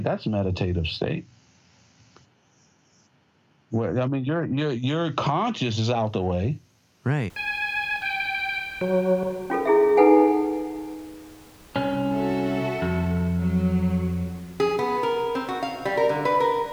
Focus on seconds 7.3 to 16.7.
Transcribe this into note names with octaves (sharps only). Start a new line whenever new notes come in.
G#5
G5
F#3
C#4 F4 A4 A#4
E4 G#4 E5
D#4 A4 B4 F#5 G#5
C2 C#4
F#4 A4 E5
F2
F#3
G#4
B3
A#4
C4
F#4
F5
G3
A#4
D3
B4
A#4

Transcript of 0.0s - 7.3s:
That's meditative state. Where I mean, your your your conscious is out the way. Right.